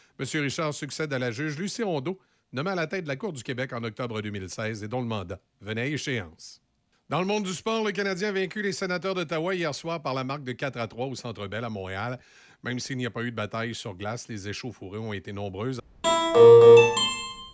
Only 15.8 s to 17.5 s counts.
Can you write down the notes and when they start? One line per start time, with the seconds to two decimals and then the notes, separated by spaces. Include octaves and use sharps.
16.04 E4
16.35 A#2
16.62 A#2
16.77 A5
16.97 C6